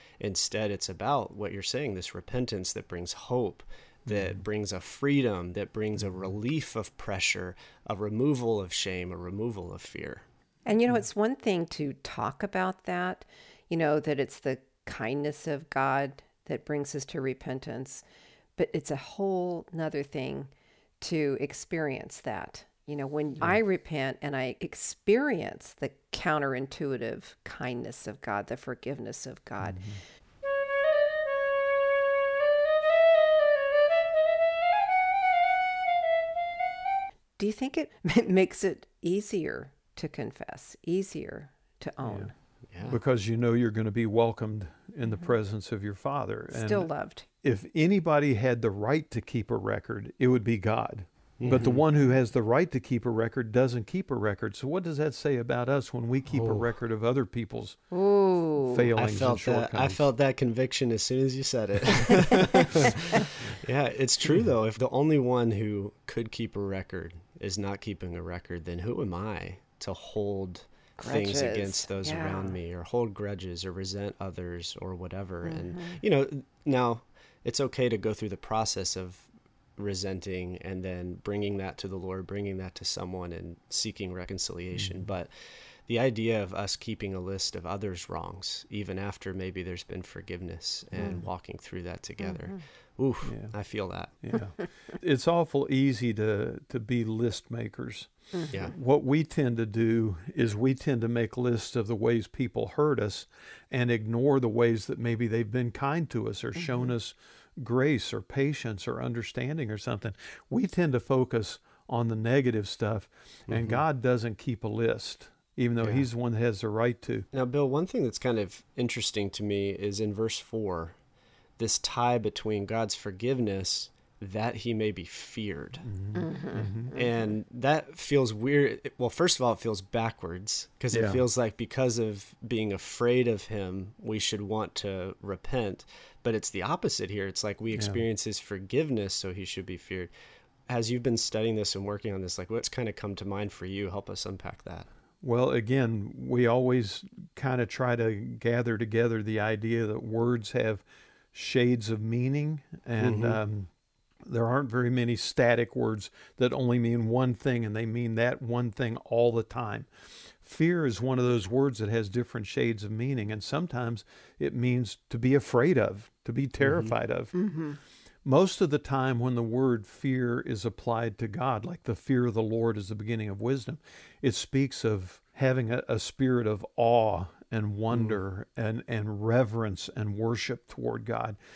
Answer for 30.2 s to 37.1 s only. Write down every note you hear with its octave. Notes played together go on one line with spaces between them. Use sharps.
C#5
C#5
D#5
D5
D#5
C#5
D5
D#5
D#5
E5
D#5
D5
C#5
D5
E5
D#5
E5
E5
F5
G#5
G5
F#5
G5
F#5
F5
F#5
F5
E5
F5
F#5
G5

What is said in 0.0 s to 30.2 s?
Instead, it's about what you're saying this repentance that brings hope that mm-hmm. brings a freedom, that brings a mm-hmm. relief of pressure, a removal of shame, a removal of fear. And you know, it's one thing to talk about that, you know, that it's the kindness of God that brings us to repentance, but it's a whole nother thing to experience that, You know, when yeah. I repent and I experience the counterintuitive kindness of God, the forgiveness of God, mm-hmm.